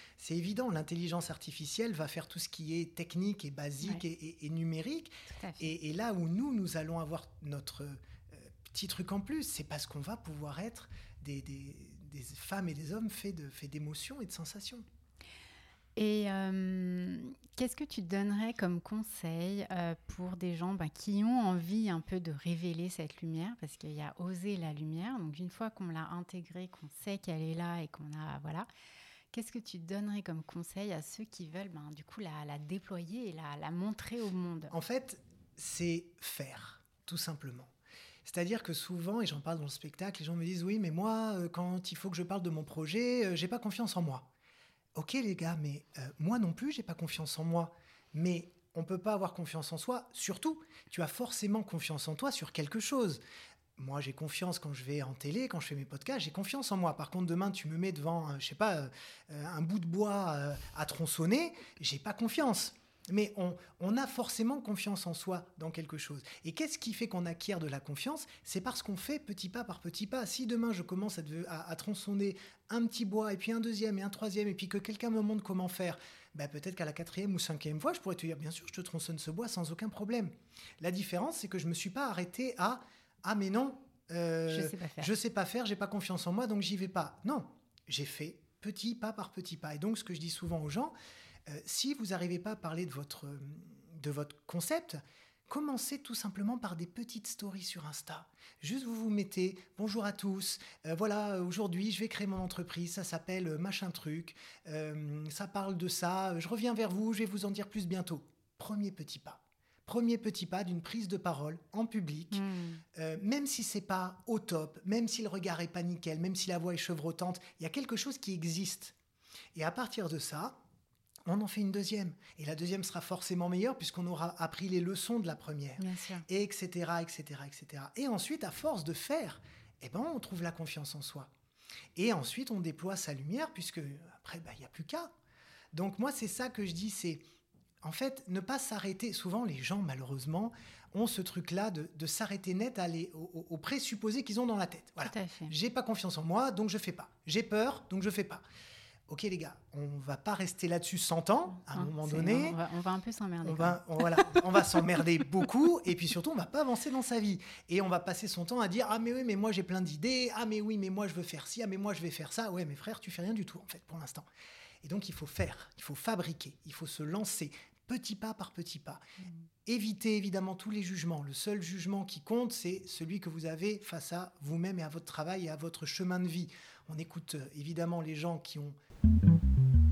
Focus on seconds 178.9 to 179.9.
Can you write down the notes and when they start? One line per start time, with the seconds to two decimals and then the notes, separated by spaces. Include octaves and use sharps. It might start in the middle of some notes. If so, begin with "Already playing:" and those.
179.04 E2 A3
179.23 G2 E3
179.42 C2
179.57 C3
179.74 D#2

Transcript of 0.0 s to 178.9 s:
C'est évident. L'intelligence artificielle va faire tout ce qui est technique et basique et, numérique. Et, là où nous, nous allons avoir notre euh, petit truc en plus, c'est parce qu'on va pouvoir être des, des, femmes et des hommes faits d'émotions et de sensations. Et euh, qu'est-ce que tu donnerais comme conseil euh, pour des gens bah, qui ont envie un peu de révéler cette lumière? Parce qu'il y a oser la lumière. Donc une fois qu'on l'a intégrée, qu'on sait qu'elle est là et qu'on a... Voilà. Qu'est-ce que tu donnerais comme conseil à ceux qui veulent ben, du coup la, déployer et la, la montrer au monde? En fait, c'est faire, tout simplement. C'est-à-dire que souvent, et j'en parle dans le spectacle, les gens me disent oui, mais moi, euh, quand il faut que je parle de mon projet, j'ai pas confiance en moi. Ok les gars, mais euh, moi non plus, j'ai pas confiance en moi. Mais on peut pas avoir confiance en soi. Surtout, tu as forcément confiance en toi sur quelque chose. Moi, j'ai confiance quand je vais en télé, quand je fais mes podcasts, j'ai confiance en moi. Par contre, demain, tu me mets devant, euh, je sais pas, euh, un bout de bois à tronçonner, j'ai pas confiance. Mais on, a forcément confiance en soi dans quelque chose. Et qu'est-ce qui fait qu'on acquiert de la confiance? C'est parce qu'on fait petit pas par petit pas. Si demain je commence à, tronçonner un petit bois, et puis un deuxième, et un troisième, et puis que quelqu'un me montre comment faire, ben peut-être qu'à la quatrième ou cinquième fois, je pourrais te dire, bien sûr, je te tronçonne ce bois sans aucun problème. La différence, c'est que je ne me suis pas arrêté à, ah mais non, euh, je sais pas faire, je sais pas faire, j'ai pas confiance en moi, donc j'y vais pas. Non, j'ai fait petit pas par petit pas. Et donc, ce que je dis souvent aux gens, euh, si vous n'arrivez pas à parler de votre, de votre concept, Commencez tout simplement par des petites stories sur Insta. Juste vous vous mettez bonjour à tous. Euh, voilà, aujourd'hui je vais créer mon entreprise. Ça s'appelle euh, machin truc. ça parle de ça. Je reviens vers vous. Je vais vous en dire plus bientôt. Premier petit pas. Premier petit pas d'une prise de parole en public, hmm. même si c'est pas au top, même si le regard est pas nickel, même si la voix est chevrotante, il y a quelque chose qui existe. Et à partir de ça, on en fait une deuxième. Et la deuxième sera forcément meilleure puisqu'on aura appris les leçons de la première. Et etc., etc., etc. Et ensuite, à force de faire, eh ben, on trouve la confiance en soi. Et ensuite, on déploie sa lumière puisque après, bah, il n'y a plus qu'à. Donc moi, c'est ça que je dis, c'est en fait, ne pas s'arrêter. Souvent, les gens, malheureusement, ont ce truc-là de, s'arrêter net à aller aux, présupposés qu'ils ont dans la tête. Voilà. J'ai pas confiance en moi, donc je fais pas. J'ai peur, donc je fais pas. Ok les gars, on va pas rester là-dessus 100 ans. À un moment donné, on va, un peu s'emmerder. On va, voilà, on va s'emmerder beaucoup et puis surtout on va pas avancer dans sa vie et on va passer son temps à dire ah mais oui mais moi j'ai plein d'idées, ah mais oui mais moi je veux faire ci, ah mais moi je vais faire ça. Ouais mais frère tu fais rien du tout en fait pour l'instant. Et donc il faut faire, il faut fabriquer, il faut se lancer petit pas par petit pas. Mm. Évitez évidemment tous les jugements. Le seul jugement qui compte, c'est celui que vous avez face à vous-même et à votre travail et à votre chemin de vie. On écoute euh, évidemment les gens qui ont